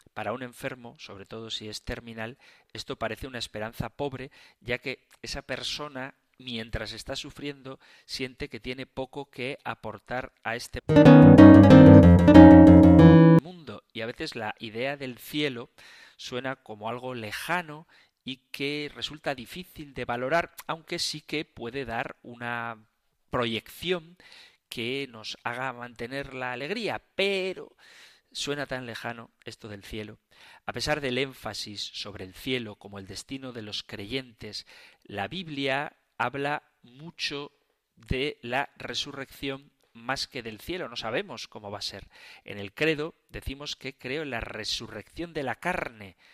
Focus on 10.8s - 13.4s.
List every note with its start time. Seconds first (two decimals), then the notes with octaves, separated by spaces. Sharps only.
10.89 D#3
10.96 D4
11.05 D#3 B3 C#4
11.22 G2
11.38 G2 C#4 D#4
11.54 G2
11.63 C#4
11.70 D#3 C4 D4
11.86 G2
12.03 F2
12.19 F2
12.28 D4
12.34 F2 C#4 D#4
12.51 F2
12.67 F2
12.83 F2
12.99 E3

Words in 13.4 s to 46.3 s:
mundo. Y a veces la idea del cielo suena como algo lejano y que resulta difícil de valorar, aunque sí que puede dar una proyección que nos haga mantener la alegría, pero suena tan lejano esto del cielo. A pesar del énfasis sobre el cielo como el destino de los creyentes, la Biblia habla mucho de la resurrección más que del cielo, no sabemos cómo va a ser. En el credo decimos que creo en la resurrección de la carne.